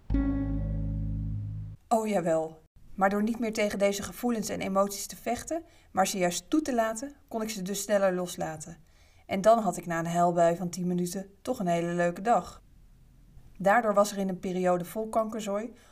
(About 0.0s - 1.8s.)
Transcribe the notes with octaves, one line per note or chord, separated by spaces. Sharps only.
G#1 C#4